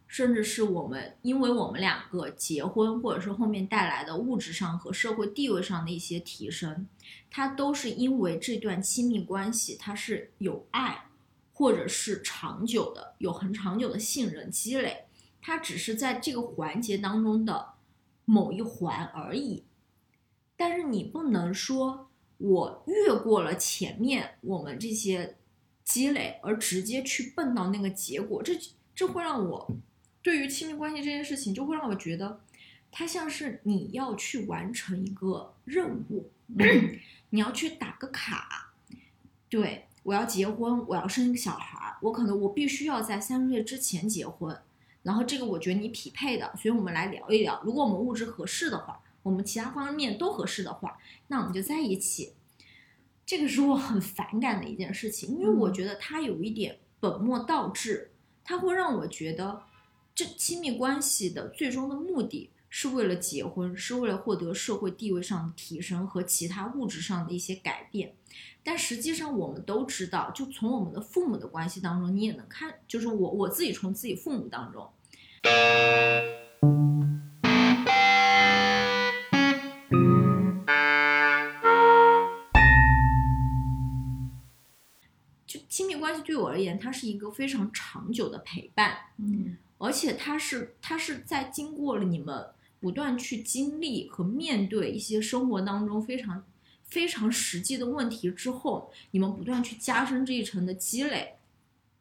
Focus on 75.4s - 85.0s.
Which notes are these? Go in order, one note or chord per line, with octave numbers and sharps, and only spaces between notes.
A#4 D5
D3
B3 A4
B4 G5
C#4
G#2 C3 F3 F#3 D#6
D3
F#2 A#4
B1 C3 A5 A#6 D#7